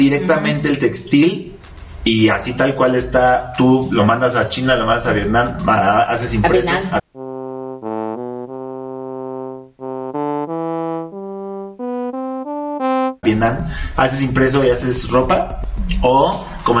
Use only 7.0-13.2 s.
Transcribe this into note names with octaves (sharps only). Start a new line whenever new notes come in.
C3
A2
B2
C3
C3
D3
E3
G3
B3
C4
D4
C4